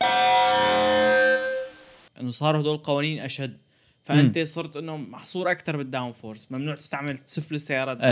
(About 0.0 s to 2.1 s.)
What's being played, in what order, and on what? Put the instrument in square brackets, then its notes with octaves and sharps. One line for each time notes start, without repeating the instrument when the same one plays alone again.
[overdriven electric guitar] C5 F#5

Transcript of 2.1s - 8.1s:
إنه صاروا هدول القوانين أشد. فأنت صرت إنه محصور أكثر بال downforce ممنوع تستعمل تسفل السيارات إيه.